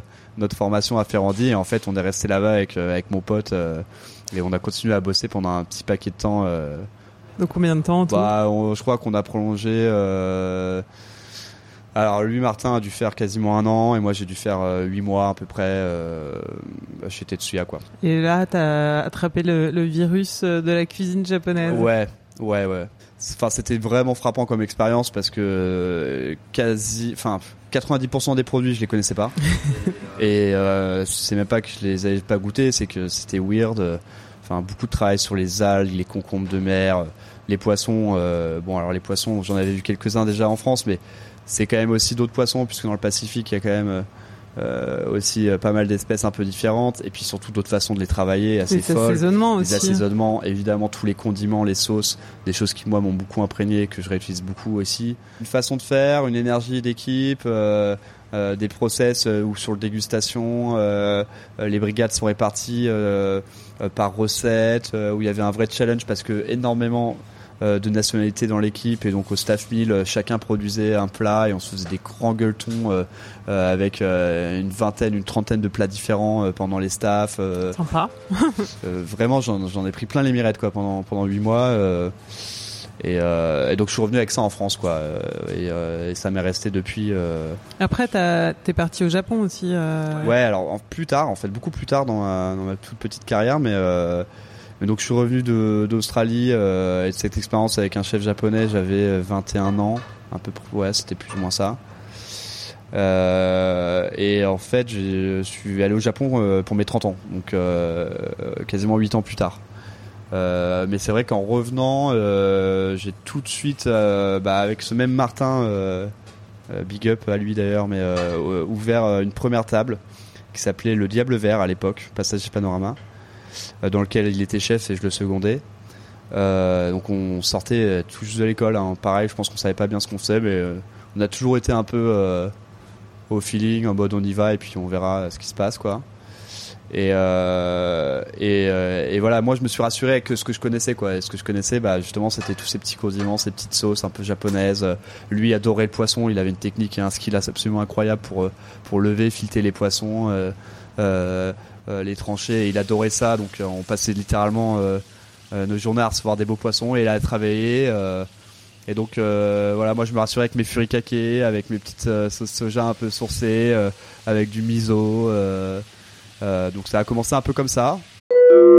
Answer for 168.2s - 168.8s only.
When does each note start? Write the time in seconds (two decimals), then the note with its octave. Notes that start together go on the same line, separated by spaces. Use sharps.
168.31 B4
168.50 F4